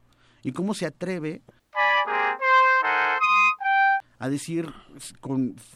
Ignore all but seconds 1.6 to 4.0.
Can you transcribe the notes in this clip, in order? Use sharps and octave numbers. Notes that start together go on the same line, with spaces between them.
D5 G#5 B5
G#3 A#3 C4 G4 G#4
C5
D#4 A4 A#4 C5 F#5 G#5
C6 D#6
G5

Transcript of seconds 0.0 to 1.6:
¿Y cómo se atreve